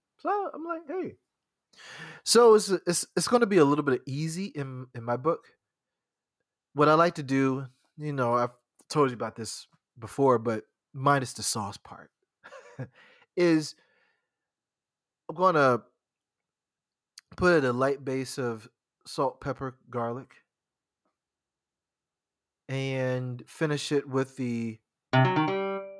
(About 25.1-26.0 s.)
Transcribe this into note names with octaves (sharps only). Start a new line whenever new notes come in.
C3
F#3
D#3
G3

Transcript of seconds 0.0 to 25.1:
So I'm like, hey. So it's it's it's going to be a little bit easy in in my book. What I like to do, you know, I've told you about this before, but minus the sauce part, is I'm going to put a light base of salt, pepper, garlic, and finish it with the